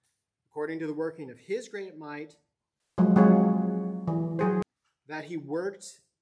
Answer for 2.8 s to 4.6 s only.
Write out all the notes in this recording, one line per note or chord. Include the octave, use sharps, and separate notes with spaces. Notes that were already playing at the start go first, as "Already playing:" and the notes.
F3 F#3 G#3
F#3 G#3 C4 F4 G#4 C#5
E3
F#3 G#4 C5